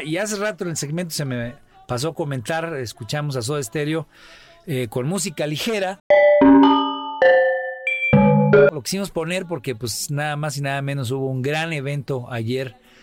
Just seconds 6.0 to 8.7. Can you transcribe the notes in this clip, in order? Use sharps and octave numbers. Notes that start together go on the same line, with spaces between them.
D5
C#4
A5
C5
D7
D3
G#4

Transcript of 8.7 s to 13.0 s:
Lo quisimos poner porque, pues, nada más y nada menos hubo un gran evento ayer